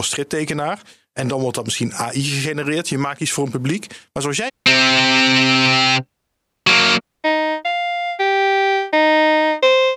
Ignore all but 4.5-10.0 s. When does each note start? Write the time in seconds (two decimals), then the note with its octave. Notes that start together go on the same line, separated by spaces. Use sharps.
4.67 C3 C4
6.67 F#3 A#3
7.24 D#4
7.65 F5
8.20 G4
8.93 D#4
9.63 C5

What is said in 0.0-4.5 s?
als striptekenaar. En dan wordt dat misschien AI gegenereerd. Je maakt iets voor een publiek. Maar zoals jij